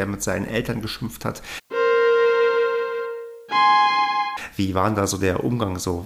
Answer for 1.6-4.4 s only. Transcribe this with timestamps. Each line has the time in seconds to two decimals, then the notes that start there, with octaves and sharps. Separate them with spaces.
1.73 A#4 C5
3.50 G#5 C6